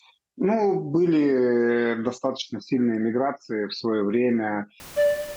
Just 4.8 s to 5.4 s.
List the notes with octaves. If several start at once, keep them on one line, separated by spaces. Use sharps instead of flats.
D5